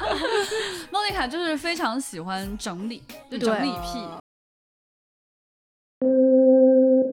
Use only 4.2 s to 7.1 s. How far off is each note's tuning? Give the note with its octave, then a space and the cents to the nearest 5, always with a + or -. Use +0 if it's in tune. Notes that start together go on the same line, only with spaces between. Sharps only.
C4 -5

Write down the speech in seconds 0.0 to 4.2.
莫妮卡就是非常喜欢整理，整理癖